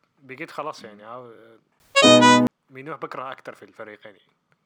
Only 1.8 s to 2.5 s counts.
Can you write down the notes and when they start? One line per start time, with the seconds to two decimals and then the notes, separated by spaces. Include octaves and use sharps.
1.96 C#5
2.02 B2 G#3 B3 D#4 G#4 D#5
2.21 B4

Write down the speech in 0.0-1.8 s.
بقيت خلاص يعني عاو-